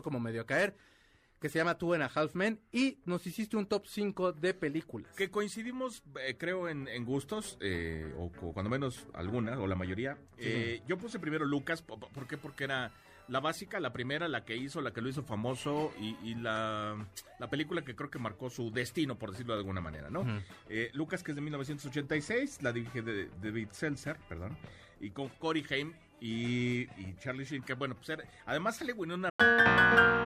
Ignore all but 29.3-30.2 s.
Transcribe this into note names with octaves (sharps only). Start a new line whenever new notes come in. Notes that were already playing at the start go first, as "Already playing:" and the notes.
A#3 F#6 G#6
G6 A6
B1
F#6 G#6
A#3
F6 G6